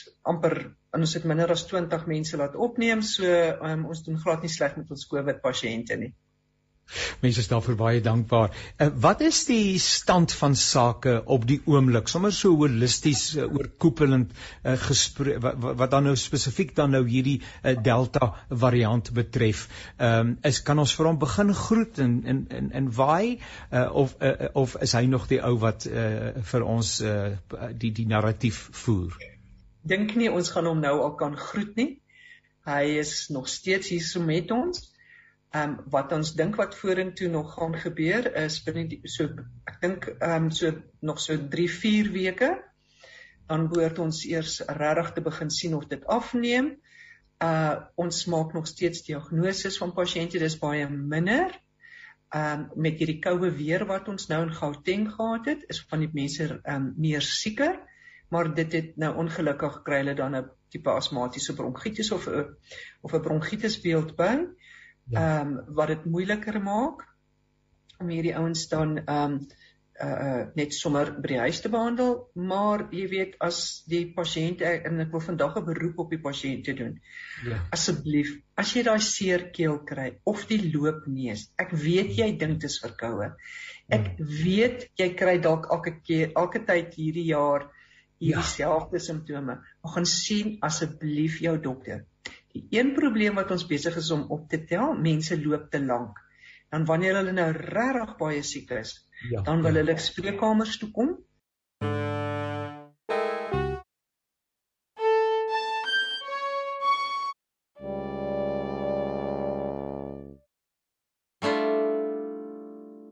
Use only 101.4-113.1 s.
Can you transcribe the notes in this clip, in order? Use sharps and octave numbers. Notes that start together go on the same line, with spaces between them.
G#2 D3
G#3 A3 E4 A4 A#4 G5
C#2 F#4 G4
A4
A5
G6
C#5
C#6
C#2 G3 D5
G3 A3 D4 E4 F4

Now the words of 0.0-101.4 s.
amper ons het minder as 20 mense laat opneem. So um, ons doen glad nie sleg met ons COVID pasiënte nie. Mense is daarvoor baie dankbaar. Uh, wat is die stand van sake op die oomblik? Sommers so holisties uh, oorkoepelend uh, gespreek wat, wat dan nou spesifiek dan nou hierdie uh, Delta variant betref. Ehm um, is kan ons vir hom begin groet en en en en waai uh, of uh, of is hy nog die ou wat uh, vir ons uh, die die narratief voer? Dink nie ons gaan hom nou al kan groet nie. Hy is nog steeds hier so met ons. Ehm um, wat ons dink wat vorentoe nog gaan gebeur is binne die, so ek dink ehm um, so nog so 3 4 weke dan behoort ons eers regtig te begin sien of dit afneem. Uh ons maak nog steeds diagnoses van pasiënte, dis baie minder. Ehm um, met hierdie koue weer wat ons nou in Gauteng gehad het, is van die mense ehm um, meer sieker maar dit het nou ongelukkig kry hulle dan 'n tipe asmatiese bronkietis of 'n of 'n bronkietis beeld by. Ja. Ehm ja. um, wat dit moeiliker maak om hierdie ouens dan ehm um, uh, uh net sommer by die huis te behandel, maar jy weet as die pasiënt en ek wil vandag 'n beroep op die pasiënt te doen. Ja. Asseblief, as jy daai seer keel kry of die loopneus, ek weet jy dink dit is verkoue. Ek ja. weet jy kry dalk elke keer elke tyd hierdie jaar hierdie ja. selfde simptome. Maar gaan sien asseblief jou dokter. Die een probleem wat ons besig is om op te tel, mense loop te lank. Dan wanneer hulle nou regtig baie siek is, ja, dan wil ja. hulle spreekkamers toe kom